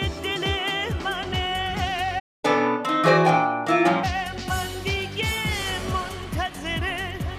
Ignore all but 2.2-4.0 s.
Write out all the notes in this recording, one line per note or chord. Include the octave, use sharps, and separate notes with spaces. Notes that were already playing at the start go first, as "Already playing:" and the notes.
B2 B3 C#4 D4 A4
C4 D#4
E3 F#4 G#4 C5 D5
A#2 D4 G5 G#5
A#3 E4 F4
A#2 F3 G3 C#4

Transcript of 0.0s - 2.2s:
دل منه.